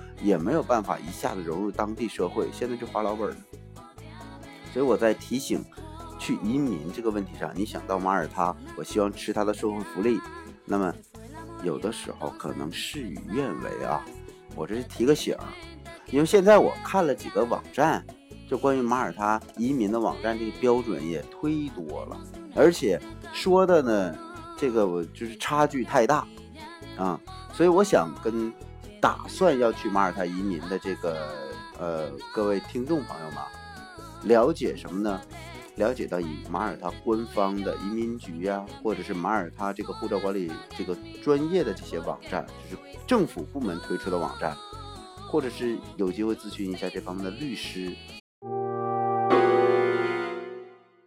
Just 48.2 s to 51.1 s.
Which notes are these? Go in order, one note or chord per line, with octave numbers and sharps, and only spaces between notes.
A#2 G4
F#3 B3 F4 F#4 G#4 B4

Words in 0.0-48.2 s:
也没有办法一下子融入当地社会，现在就花老本了。所以我在提醒，去移民这个问题上，你想到马耳他，我希望吃他的社会福利。那么，有的时候可能事与愿违啊，我这是提个醒儿，因为现在我看了几个网站，就关于马耳他移民的网站，这个标准也忒多了，而且说的呢，这个我就是差距太大啊，所以我想跟打算要去马耳他移民的这个呃各位听众朋友们了解什么呢？了解到以马耳他官方的移民局呀，或者是马耳他这个护照管理这个专业的这些网站，就是政府部门推出的网站，或者是有机会咨询一下这方面的律师